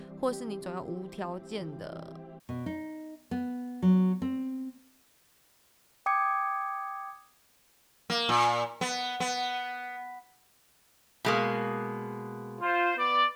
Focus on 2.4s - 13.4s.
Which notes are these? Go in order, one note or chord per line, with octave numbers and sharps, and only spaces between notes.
B2
D#4
B3
F#3
C4
G5 D6 D#6 G#6 C#7
A#3
A#2
B3
B3
B2 G#3 A#3
F4 C5
B3 D5